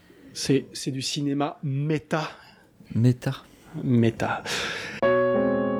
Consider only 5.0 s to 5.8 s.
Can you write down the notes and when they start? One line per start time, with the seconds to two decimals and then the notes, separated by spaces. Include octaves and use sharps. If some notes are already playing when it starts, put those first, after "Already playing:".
5.03 B2 C#5
5.34 G#3 C4